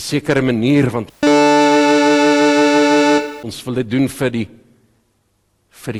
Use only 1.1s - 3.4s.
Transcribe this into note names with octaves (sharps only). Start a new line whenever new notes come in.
D4 A4